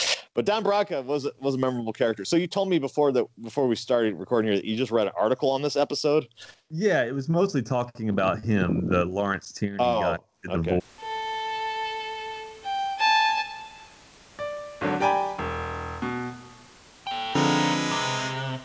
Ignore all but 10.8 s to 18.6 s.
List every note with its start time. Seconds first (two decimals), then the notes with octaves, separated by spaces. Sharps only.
11.01 A4
12.64 G5
12.99 G#5 A5
14.39 D5
14.81 G#1 D3 F#3 D4
15.00 G4 D5 G5 G#5 A#5 B5
15.39 E1
16.02 B2
17.07 A4 G5
17.35 D3 F3 G#3 C4 D#4 F4 B4
17.91 C3 D6